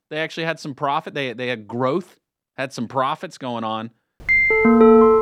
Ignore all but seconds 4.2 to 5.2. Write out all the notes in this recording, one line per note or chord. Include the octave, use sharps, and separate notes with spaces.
C7
A4
A#3
A4
C6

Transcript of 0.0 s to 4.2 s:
They actually had some profit. They they had growth, had some profits going on.